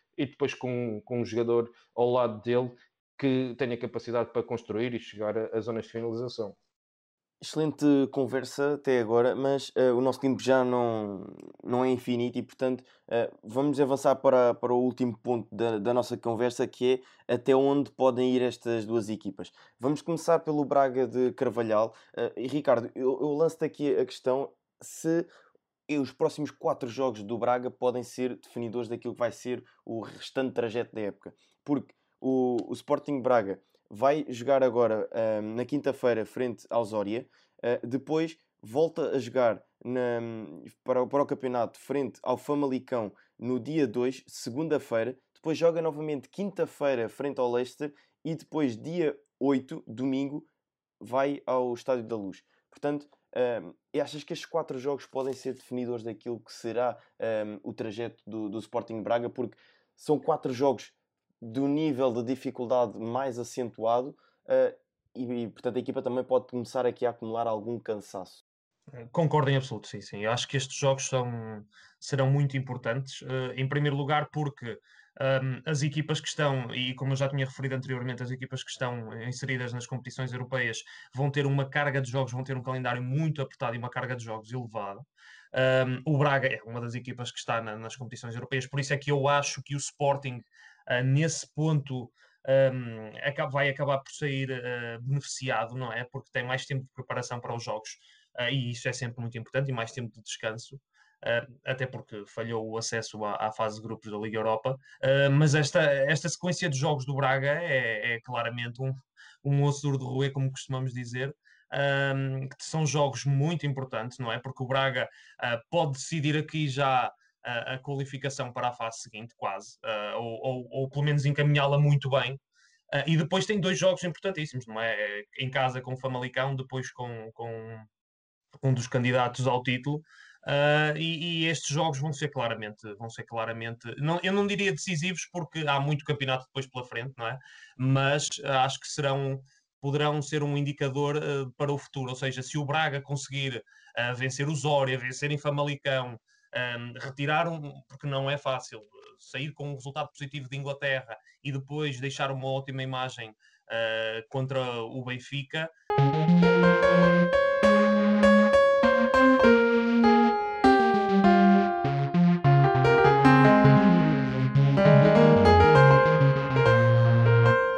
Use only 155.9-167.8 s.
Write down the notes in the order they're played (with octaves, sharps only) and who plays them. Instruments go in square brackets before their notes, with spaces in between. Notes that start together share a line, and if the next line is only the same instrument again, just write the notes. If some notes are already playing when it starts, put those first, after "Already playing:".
Already playing: [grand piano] G#4
[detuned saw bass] C#3
D#3
F3
[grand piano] A#4
C5
C#5
C5
C#5
[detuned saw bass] G#3 [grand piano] C#5
[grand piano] C#5
C#5
[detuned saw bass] A#3 [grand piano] C5
[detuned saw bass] C4 [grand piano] C5
[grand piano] C5
[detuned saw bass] A#3 [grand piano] A#4
[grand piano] G#4
[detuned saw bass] C4 [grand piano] G4
[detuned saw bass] A#3
G#3
G3
[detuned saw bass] G3 [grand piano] F4
[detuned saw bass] C#3
F3
[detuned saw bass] C#3 [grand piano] F4
[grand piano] G4
[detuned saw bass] C3
[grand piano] A#4
G4
[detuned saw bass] C#3 [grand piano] G#4
[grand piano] C4
G#3
[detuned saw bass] C#3 [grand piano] G#3
[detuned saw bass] G3
F3
D#3
C#3
C3
C#3
[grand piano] G3
[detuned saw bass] D#3 [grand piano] G#3
[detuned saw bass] C#3
[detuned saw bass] D#3 [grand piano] G#3
[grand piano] A#3
[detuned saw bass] G2
[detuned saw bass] F2 [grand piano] G#4
[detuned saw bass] D#3 [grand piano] A#4
[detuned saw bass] C#3 [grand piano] C5
[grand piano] C5
[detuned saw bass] D#3
C#3
C#3
C3
[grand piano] A#4
[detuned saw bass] A#2 [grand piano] C5
[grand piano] A#4
C5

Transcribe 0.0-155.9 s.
e depois com, com um jogador ao lado dele que tenha capacidade para construir e chegar às zonas de finalização. Excelente conversa até agora, mas uh, o nosso tempo já não, não é infinito e, portanto, uh, vamos avançar para, para o último ponto da, da nossa conversa, que é até onde podem ir estas duas equipas. Vamos começar pelo Braga de Carvalhal. Uh, e, Ricardo, eu, eu lanço-te aqui a questão se os próximos quatro jogos do Braga podem ser definidores daquilo que vai ser o restante trajeto da época. Porque o, o Sporting Braga vai jogar agora uh, na quinta-feira frente ao Zória, uh, depois volta a jogar na, para, para o campeonato frente ao Famalicão no dia 2, segunda-feira, depois joga novamente quinta-feira frente ao Leicester e depois dia 8, domingo, vai ao Estádio da Luz. Portanto, um, e achas que estes quatro jogos podem ser definidores daquilo que será um, o trajeto do, do Sporting Braga? Porque são quatro jogos do nível de dificuldade mais acentuado uh, e, e, portanto, a equipa também pode começar aqui a acumular algum cansaço. Concordo em absoluto, sim, sim. Eu acho que estes jogos são, serão muito importantes. Uh, em primeiro lugar, porque um, as equipas que estão, e como eu já tinha referido anteriormente, as equipas que estão inseridas nas competições europeias vão ter uma carga de jogos, vão ter um calendário muito apertado e uma carga de jogos elevada. Um, o Braga é uma das equipas que está na, nas competições europeias, por isso é que eu acho que o Sporting nesse ponto um, vai acabar por sair uh, beneficiado, não é? Porque tem mais tempo de preparação para os jogos uh, e isso é sempre muito importante e mais tempo de descanso. Uh, até porque falhou o acesso à, à, fase de grupos da Liga Europa, mas esta, esta sequência de jogos do Braga é, é claramente um, um osso duro de roer, como costumamos dizer, que são jogos muito importantes, não é? Porque o Braga pode decidir aqui já a, qualificação para a fase seguinte, quase, uh, ou, ou, ou, pelo menos encaminhá-la muito bem. Uh, e depois tem dois jogos importantíssimos, não é? Em casa com o Famalicão, depois com, com um dos candidatos ao título. Uh, e, e, estes jogos vão ser claramente, vão ser claramente, não, eu não diria decisivos porque há muito campeonato depois pela frente, não é? Mas uh, acho que serão, poderão ser um indicador uh, para o futuro. Ou seja, se o Braga conseguir vencer o Zória, vencer em Famalicão, um, retirar um, porque não é fácil, sair com um resultado positivo de Inglaterra e depois deixar uma ótima imagem uh, contra o Benfica,